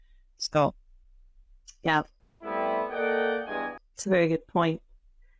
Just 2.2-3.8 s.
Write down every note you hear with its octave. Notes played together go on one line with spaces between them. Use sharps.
G3 A3 B3 C4 E4
A#3 A4 D5 D#5 F#5 G5
E2 G2 G#3 D#5 G#5